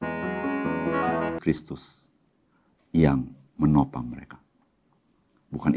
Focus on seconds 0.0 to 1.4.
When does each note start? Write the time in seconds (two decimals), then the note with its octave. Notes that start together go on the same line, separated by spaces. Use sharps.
0.01 E2 G#3
0.22 F#3
0.43 C#4
0.64 E2
0.85 E3
0.92 C#4
1.02 B3
1.07 E2 A3
1.19 G#3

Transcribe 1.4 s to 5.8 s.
Kristus yang menopang mereka. Bukan